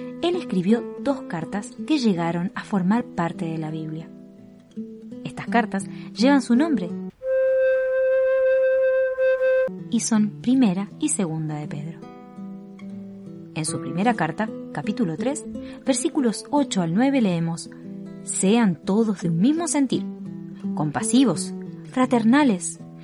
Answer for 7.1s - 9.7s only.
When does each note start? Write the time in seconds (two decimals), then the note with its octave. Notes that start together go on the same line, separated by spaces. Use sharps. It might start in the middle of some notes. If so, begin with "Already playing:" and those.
7.22 C5
9.17 C5
9.38 C5